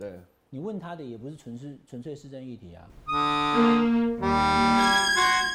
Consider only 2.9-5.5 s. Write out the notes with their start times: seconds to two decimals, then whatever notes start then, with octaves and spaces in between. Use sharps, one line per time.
3.09 D3 D#6
3.54 A#3
4.21 D#2 G3
4.77 G#6
5.17 F#4 C6